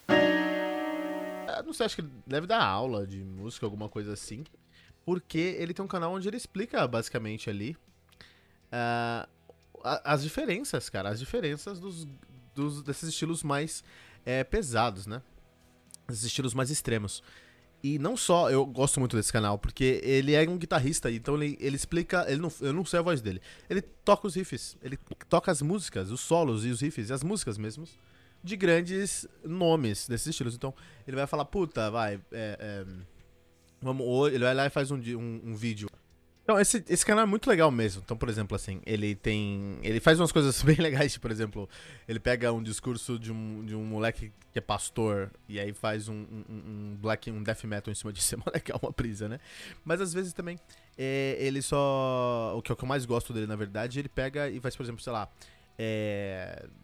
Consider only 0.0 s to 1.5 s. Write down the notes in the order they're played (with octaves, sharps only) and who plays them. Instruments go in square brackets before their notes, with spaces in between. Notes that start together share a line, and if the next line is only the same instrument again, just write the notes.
[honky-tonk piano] F#3 D4 D#4 G#6 A#6 F7